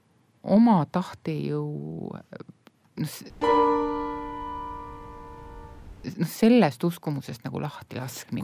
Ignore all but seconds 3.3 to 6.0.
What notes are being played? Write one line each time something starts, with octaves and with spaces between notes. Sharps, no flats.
D4 A#4 B5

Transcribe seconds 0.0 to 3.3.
oma tahtejõu noh,